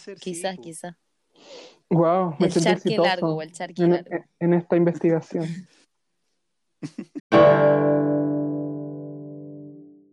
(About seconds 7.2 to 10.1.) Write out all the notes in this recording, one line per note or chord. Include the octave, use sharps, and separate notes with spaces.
G2 D3 E3 G5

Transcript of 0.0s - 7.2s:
ser. sí, Quizás, po. quizás. Wow, me El charque exitoso largo o el charque en, largo. en esta investigación.